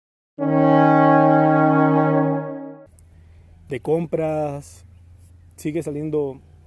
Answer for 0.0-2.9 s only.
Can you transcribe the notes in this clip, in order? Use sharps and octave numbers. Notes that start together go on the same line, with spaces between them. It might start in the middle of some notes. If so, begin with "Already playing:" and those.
D#3 C#4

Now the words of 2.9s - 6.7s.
de compras, sigue saliendo